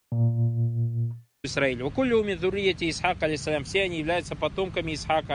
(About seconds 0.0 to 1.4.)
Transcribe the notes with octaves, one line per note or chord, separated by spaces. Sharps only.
A#2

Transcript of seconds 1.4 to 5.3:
Исраилю. У кулли умидурияти Исхака, алейсалям, все они являются потомками Исхака,